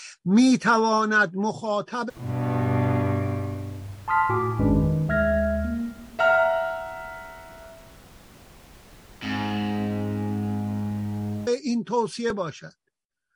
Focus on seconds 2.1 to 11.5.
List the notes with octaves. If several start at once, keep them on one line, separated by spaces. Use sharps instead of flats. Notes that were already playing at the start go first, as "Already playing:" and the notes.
G2 B2
A5 C6 D#6 F6 B6
A2 F#4 G#5 D6
G#1 F2 G#3 C#4 D4 B4
D#3
D2 G#3 E5 F6 G#6 A#6
A#3
E5 F#5 A#5 F6
G#2 C4